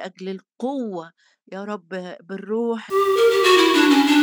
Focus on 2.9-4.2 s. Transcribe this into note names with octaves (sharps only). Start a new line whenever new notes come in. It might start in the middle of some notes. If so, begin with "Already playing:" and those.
Already playing: G4
A#4
G4
F#4
E4
D4
C#4
D4